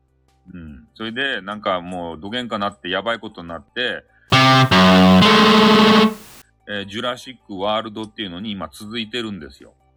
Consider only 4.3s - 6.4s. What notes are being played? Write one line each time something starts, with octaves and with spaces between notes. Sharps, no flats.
C3
F#2
G#3 A3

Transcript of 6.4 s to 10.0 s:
えー、ジュラシックワールドっていうのに今続いてるんですよ。